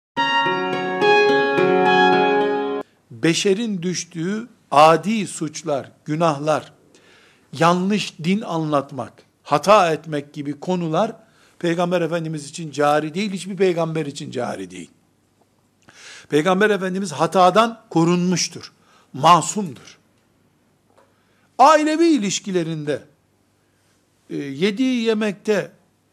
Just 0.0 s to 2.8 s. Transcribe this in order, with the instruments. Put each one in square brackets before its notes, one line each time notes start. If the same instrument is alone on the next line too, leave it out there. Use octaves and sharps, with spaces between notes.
[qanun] C#4 [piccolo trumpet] A#5
[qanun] F#3
C#5
[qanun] G#4 [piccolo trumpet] G#5
[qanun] C#4
F#3
[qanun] C#4 [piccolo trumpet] G#5
[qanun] G#3
D#5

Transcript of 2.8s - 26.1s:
beşerin düştüğü adi suçlar, günahlar, yanlış din anlatmak, hata etmek gibi konular Peygamber Efendimiz için cari değil, hiçbir peygamber için cari değil. Peygamber Efendimiz hatadan korunmuştur. Masumdur. Ailevi ilişkilerinde e, yediği yemekte